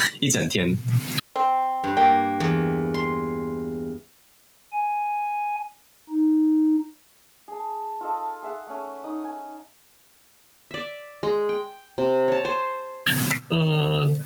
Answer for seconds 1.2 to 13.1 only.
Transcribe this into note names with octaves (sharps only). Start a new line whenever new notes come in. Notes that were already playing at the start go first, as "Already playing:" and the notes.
C4
G2
A#3 G5
E2
C6
G#5
D#4
G#4 A5
F4 A4 D#5
G#4 E5 F#5
A3 C#4
D#4 D#6
G#5
D5 E5
G#3
G5
C3
C#5 A5
C5 G#5 A5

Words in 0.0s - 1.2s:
一整天。